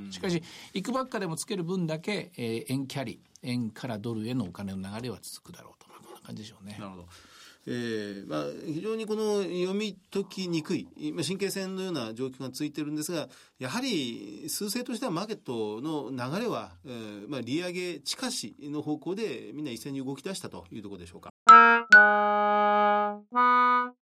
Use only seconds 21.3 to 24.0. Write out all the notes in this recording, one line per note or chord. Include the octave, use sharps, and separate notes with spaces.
A#3 E6
G#3 F#6
B3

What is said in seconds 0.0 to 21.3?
しかし、いくばっかでもつける分だけ、えー円キャリ、円からドルへのお金の流れは続くだろうと。まあこんな感じでしょうね。なるほど。えーまあ、非常にこの読み解きにくい、まあ神経線のような状況がついてるんですが、やはり数勢としてはマーケットの流れは、えーまあ、利上げ近しの方向でみんな一斉に動き出したというところでしょうか。